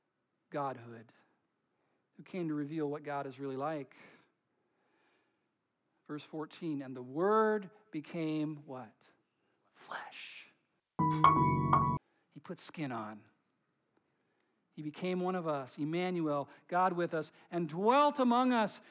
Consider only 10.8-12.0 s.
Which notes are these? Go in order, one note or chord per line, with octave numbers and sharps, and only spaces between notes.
D#3 B5
C#6
F#1 B5
C#6
B5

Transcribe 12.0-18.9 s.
He put skin on. He became one of us, Emmanuel, God with us, and dwelt among us.